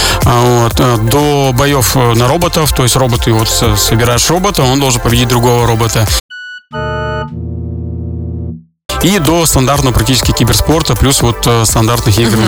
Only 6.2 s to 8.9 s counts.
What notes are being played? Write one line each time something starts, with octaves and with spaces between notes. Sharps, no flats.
F#6
D2 A#2 A4 D#5 F#6
E2 A#2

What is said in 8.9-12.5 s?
И до стандартного практически киберспорта, плюс вот э, стандартных игр uh-huh.